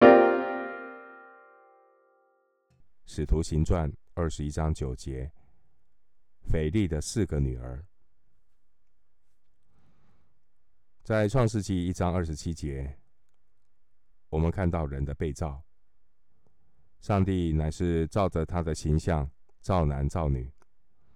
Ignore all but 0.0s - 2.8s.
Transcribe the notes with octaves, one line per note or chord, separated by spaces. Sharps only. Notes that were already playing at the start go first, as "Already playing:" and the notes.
C4 F4 G4 A#4 D5